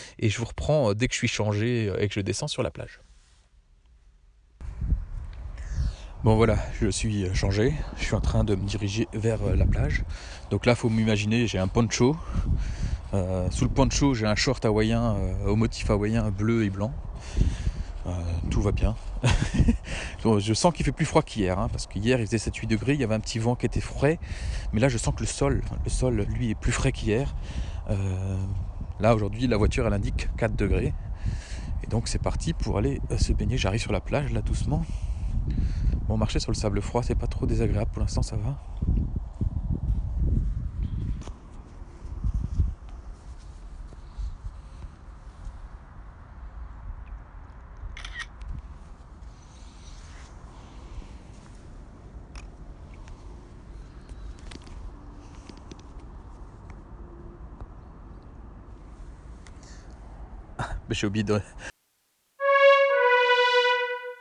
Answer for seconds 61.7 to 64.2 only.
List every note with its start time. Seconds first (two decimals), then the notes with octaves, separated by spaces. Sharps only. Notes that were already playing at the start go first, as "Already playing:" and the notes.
62.39 C#5
62.89 B4